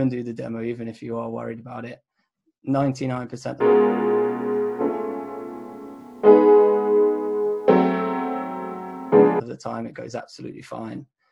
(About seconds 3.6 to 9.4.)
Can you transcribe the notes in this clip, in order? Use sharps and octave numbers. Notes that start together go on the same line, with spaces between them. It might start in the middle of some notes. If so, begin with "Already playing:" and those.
Already playing: B2 G#3 C#4 F4 A#4
A3 C#4 F4 A4
G#3 B3 D#4 G#4 B4
F#3 A3 C4
C#3 F3 G#3 B3 D4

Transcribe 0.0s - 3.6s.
and do the demo, even if you are worried about it 99%